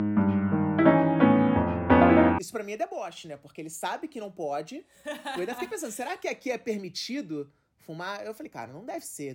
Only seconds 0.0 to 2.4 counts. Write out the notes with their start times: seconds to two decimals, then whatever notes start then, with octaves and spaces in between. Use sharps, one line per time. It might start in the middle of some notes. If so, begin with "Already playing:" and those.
Already playing: G#2
0.17 G2
0.52 D#3
0.78 E4
0.85 E3 C#4 D#4
1.20 A2 B3 C#4
1.56 F2
1.90 F2 B3 C#4
2.01 F4
2.09 E4
2.16 D#4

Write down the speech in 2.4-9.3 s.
Isso para mim é deboche, né? Porque ele sabe que não pode. Eu ainda fiquei pensando, será que aqui é permitido fumar. Eu falei, cara, não deve ser.